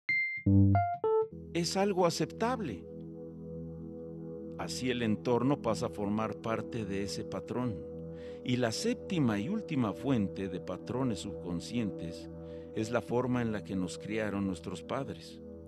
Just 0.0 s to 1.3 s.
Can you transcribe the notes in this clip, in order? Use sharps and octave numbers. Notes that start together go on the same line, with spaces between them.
C7
G2
F5
A4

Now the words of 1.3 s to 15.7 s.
es algo aceptable. Así el entorno pasa a formar parte de ese patrón. Y la séptima y última fuente de patrones subconscientes es la forma en la que nos criaron nuestros padres,